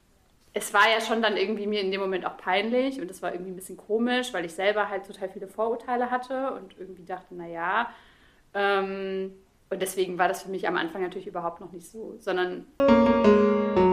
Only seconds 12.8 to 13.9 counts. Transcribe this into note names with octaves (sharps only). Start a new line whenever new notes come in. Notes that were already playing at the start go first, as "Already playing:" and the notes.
Already playing: C#4
A#3
A#3
G#3
F#3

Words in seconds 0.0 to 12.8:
es war ja schon dann irgendwie mir in dem Moment auch peinlich und es war irgendwie ein bisschen komisch, weil ich selber halt total viele Vorurteile hatte und irgendwie dachte, naja, ähm, und deswegen war das für mich am Anfang natürlich überhaupt noch nicht so, sondern